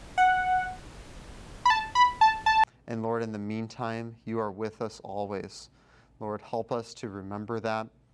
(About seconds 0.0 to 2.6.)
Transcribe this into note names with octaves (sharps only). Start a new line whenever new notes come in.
F#5
B5
A5
B5
A5
A5